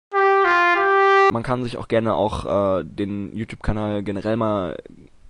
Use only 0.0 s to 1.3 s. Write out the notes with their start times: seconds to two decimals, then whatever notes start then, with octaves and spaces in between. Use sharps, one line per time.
0.14 G4
0.45 F4
0.76 G4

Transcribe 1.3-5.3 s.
Man kann sich auch gerne auch äh, den YouTube-Kanal generell mal